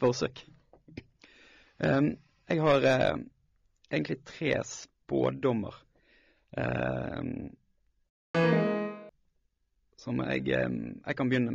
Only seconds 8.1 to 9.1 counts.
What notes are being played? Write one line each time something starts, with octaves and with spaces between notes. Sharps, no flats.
E3
A#3
G#3